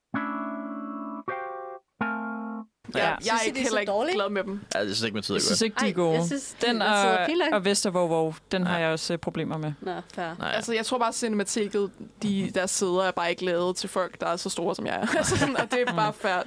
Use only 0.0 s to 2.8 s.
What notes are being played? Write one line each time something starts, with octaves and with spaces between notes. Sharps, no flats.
A3 C#4 D4 E4 E5
F#4 G4 C5 E5 F5 G5
A3 C4 A#4 F5 G#5 A5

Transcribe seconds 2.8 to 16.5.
ja, jeg Synes er ikke er heller ikke glad med dem. Ja, jeg synes ikke, man tid Jeg synes ikke, de er Ej, gode. jeg synes, den sidder og, og Vestervog, Vog, den har jeg også problemer med. Nå, fair. Nej, Altså, jeg tror bare, at cinemateket, de der sæder er bare ikke lavet til folk, der er så store, som jeg er. altså, og det er bare fair.